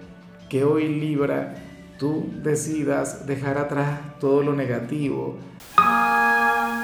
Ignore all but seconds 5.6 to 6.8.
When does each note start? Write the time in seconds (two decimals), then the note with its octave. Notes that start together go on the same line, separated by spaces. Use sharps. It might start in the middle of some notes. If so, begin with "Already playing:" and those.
5.78 A#3 G#5 D#6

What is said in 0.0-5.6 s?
que hoy Libra tú decidas dejar atrás todo lo negativo,